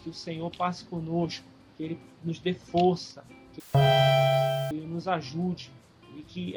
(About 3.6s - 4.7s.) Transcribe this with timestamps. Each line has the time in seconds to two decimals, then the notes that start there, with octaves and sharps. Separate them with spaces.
3.75 C#3 E5 G5